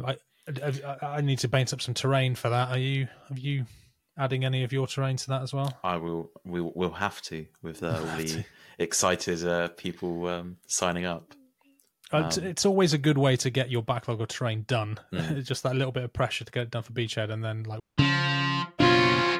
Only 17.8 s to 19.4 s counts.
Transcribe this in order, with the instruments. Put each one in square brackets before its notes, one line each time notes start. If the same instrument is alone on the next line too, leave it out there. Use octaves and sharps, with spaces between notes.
[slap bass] C#3 C#4 [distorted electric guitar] F3
[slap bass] F#1 B2 D4 [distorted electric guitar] F3 C#4 [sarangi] F4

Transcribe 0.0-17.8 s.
um, I, I, I need to paint up some terrain for that. Are you? Have you adding any of your terrain to that as well? I will. We will we'll have to with uh, all the excited uh, people um, signing up. Uh, it's- Um, always a good way to get your backlog of terrain done. Mm. Just that little bit of pressure to get it done for Beachhead, and then like